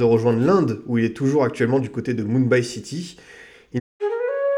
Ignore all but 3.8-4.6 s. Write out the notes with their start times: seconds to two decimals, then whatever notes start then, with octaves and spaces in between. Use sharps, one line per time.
4.01 G#4
4.10 A#4
4.20 B4
4.28 C#5